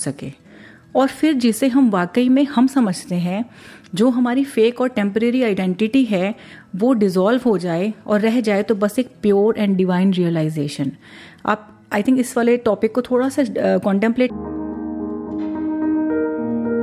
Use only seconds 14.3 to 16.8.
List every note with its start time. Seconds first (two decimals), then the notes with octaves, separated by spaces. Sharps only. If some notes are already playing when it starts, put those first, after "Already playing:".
Already playing: D#2 G#3 D#4
14.44 D#4
14.72 D#4
15.00 G#3
15.27 D#4
15.55 D#4
15.82 D#4
16.10 A#4
16.37 A#2
16.65 A#4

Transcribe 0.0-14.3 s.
सके। और फिर जिसे हम वाकई में हम समझते हैं, जो हमारी फेक और टेम्परेरी आइडेंटिटी है, वो डिज़ोल्व हो जाए और रह जाए तो बस एक प्योर एंड डिवाइन रियलाइजेशन आप आई थिंक इस वाले टॉपिक को थोड़ा सा कॉन्टेम्पलेट